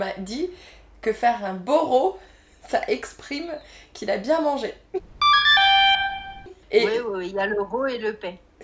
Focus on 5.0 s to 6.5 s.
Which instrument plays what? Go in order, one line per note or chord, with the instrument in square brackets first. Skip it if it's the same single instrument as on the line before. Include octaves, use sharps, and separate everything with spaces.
[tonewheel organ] D6
G#6
A6
G5